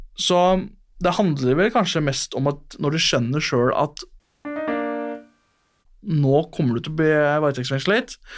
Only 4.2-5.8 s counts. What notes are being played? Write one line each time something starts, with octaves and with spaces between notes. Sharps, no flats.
D4
D#4
A#3 D4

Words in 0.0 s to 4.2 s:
så det handler vel kanskje mest om at når du skjønner sjøl at